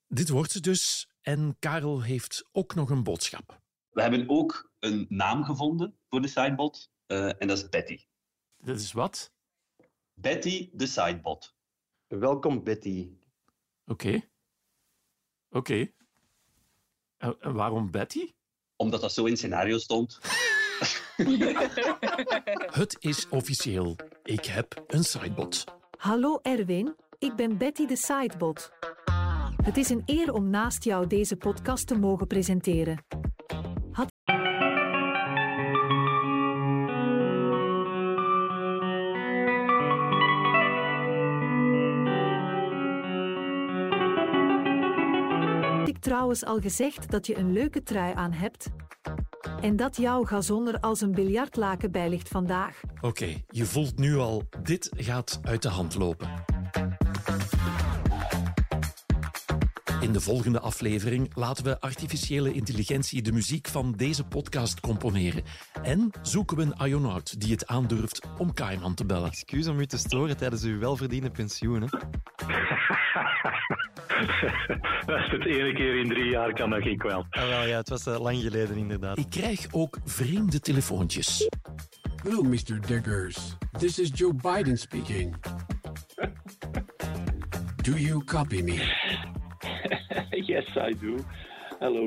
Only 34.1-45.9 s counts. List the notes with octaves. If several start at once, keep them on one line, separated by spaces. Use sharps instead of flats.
F#3 G5
F#5
C#4 E5
D5
C#4 C#5
G5
C#3
A5
C#3
D6
C#3 C#6
D6
C#4
C#3
B3
F#3
F#3 C#6
F#3
F#3 D6
F#3
F#3
B3
B3
D6
D3
C#6
G3 C#6
B5
C#6
B3 C#6
E5
D5
D3 B4
D3
B3
D3
F#3 G4
F#3
C#4
F#3
C#4
F#3
G4
F#3 F#4
E4
C#4 F#4
G4
C#4 G4
F#4
C#4 E4
F#4
E3 G4
G4
A4
E3 C#5